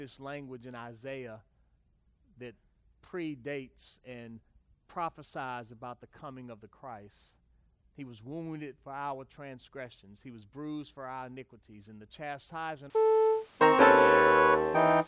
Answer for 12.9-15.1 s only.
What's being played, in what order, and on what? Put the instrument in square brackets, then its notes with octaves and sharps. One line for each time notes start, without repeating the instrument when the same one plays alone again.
[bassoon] A4
[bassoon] D#3 [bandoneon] C4 C#6 [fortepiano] C5 A#5
[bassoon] D#2 [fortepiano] C4 C#4 A4 [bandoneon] B4 C#5
[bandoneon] E3 D#4 G5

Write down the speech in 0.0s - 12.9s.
this language in Isaiah that predates and prophesies about the coming of the Christ. He was wounded for our transgressions. He was bruised for our iniquities. And the chastisement